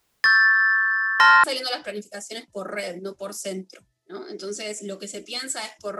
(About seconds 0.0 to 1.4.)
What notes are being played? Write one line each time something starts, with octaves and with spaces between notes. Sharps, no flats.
C#6 E6 G6 A6
A5 C6 F6 A#6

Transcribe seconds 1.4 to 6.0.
saliendo las planificaciones por red, no por centro. Entonces, lo que se piensa es por